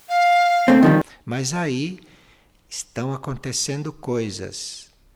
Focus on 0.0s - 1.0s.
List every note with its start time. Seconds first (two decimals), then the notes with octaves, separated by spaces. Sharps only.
0.09 F5
0.68 A3 C4
0.83 D#3 F3 G3